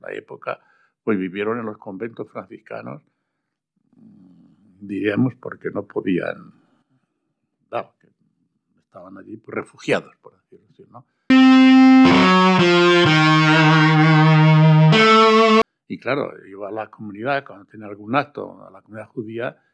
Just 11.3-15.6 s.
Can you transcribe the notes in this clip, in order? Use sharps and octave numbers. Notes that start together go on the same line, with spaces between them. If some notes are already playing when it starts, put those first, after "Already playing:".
Already playing: C4
F3
F#3
F3
D#3
A3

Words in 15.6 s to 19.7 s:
Y claro, iba a la comunidad cuando tenía algún acto, a la comunidad judía,